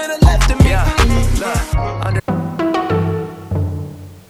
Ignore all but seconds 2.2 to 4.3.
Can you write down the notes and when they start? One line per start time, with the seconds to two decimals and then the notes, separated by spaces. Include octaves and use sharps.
2.28 G2 E3 B3
2.59 E4
2.74 F#4
2.90 G2 E3 A4
3.51 F#2 D3